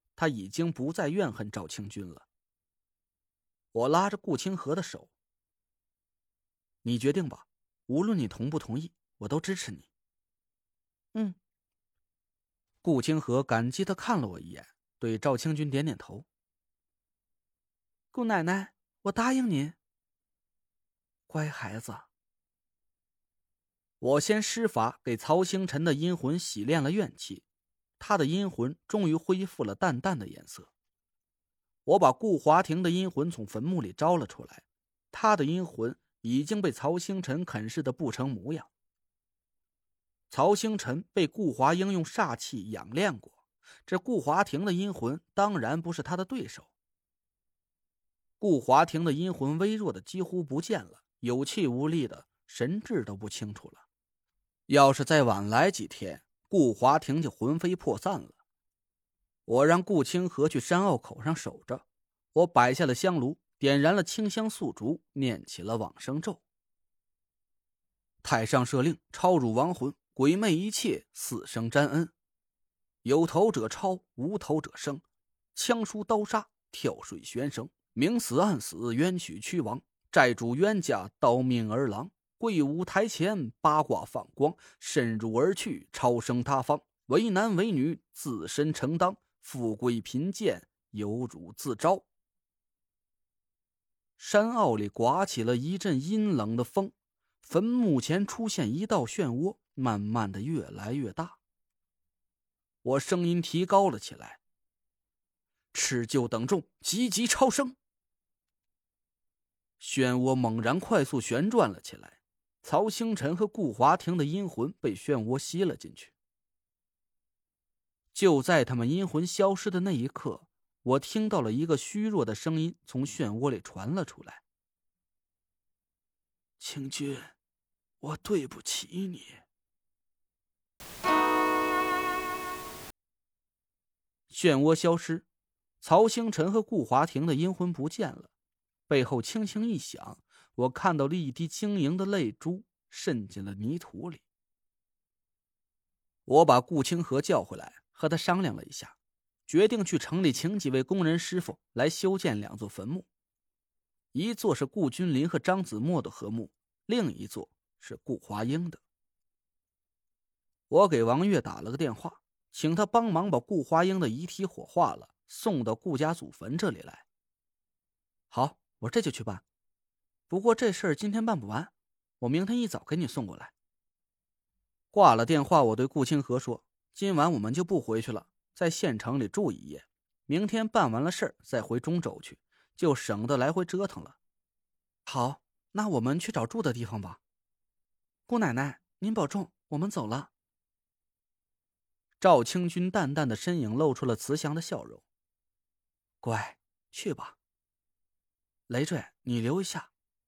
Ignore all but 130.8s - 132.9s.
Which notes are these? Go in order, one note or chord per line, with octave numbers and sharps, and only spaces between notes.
A3 B3 D#4 F#4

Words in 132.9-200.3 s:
漩涡消失，曹星辰和顾华庭的阴魂不见了，背后轻轻一响。我看到了一滴晶莹的泪珠渗进了泥土里。我把顾清河叫回来，和他商量了一下，决定去城里请几位工人师傅来修建两座坟墓，一座是顾君临和张子墨的和墓，另一座是顾华英的。我给王月打了个电话，请他帮忙把顾华英的遗体火化了，送到顾家祖坟这里来。好，我这就去办。不过这事儿今天办不完，我明天一早给你送过来。挂了电话，我对顾清河说：“今晚我们就不回去了，在县城里住一夜，明天办完了事儿再回中州去，就省得来回折腾了。”好，那我们去找住的地方吧。姑奶奶，您保重，我们走了。赵清军淡淡的身影露出了慈祥的笑容。乖，去吧。累赘，你留一下。